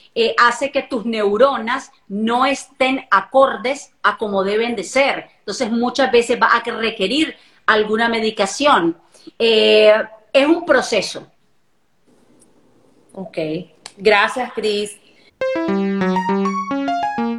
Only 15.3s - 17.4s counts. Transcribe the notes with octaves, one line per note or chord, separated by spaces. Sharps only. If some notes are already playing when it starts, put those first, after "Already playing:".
C5
E4
G3
F#3
A#5
G3
C#6
C#4
F5
G#5
A#3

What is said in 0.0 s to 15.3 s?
eh, hace que tus neuronas no estén acordes a como deben de ser. Entonces muchas veces va a requerir alguna medicación. Eh, es un proceso, Ok, gracias Cris.